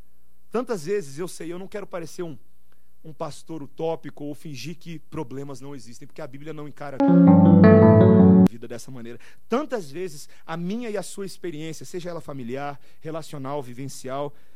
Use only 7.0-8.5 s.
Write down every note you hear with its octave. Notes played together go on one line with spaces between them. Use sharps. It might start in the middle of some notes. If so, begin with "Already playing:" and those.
Already playing: C#4
F3
G2
E3
A3
A2
F#3
F#2